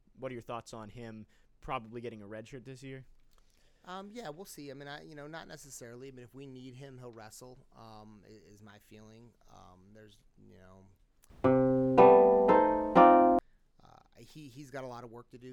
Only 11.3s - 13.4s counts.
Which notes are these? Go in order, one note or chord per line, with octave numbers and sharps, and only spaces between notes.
C3
G3 A3 B3
D#4 A4 C5
C4 D#4 F4 D5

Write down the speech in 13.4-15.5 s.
Uh, he he's got a lot of work to do.